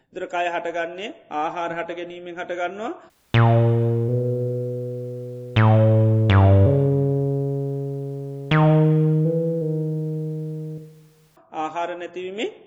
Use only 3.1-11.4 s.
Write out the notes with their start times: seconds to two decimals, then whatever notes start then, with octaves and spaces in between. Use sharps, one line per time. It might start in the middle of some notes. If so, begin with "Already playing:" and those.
3.34 A#2
4.08 B2
5.56 A2
6.30 G2
6.66 C#3
8.51 D#3
9.25 E3
9.61 D#3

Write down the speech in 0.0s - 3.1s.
දර කය හටගන්නේ ආහාර හට ගැනීමෙන් හටගන්නවා